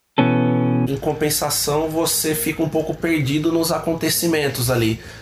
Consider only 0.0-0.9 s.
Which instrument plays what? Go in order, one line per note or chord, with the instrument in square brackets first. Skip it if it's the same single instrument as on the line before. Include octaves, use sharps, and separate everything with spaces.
[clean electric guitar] B2 E3 B3 C#4 A4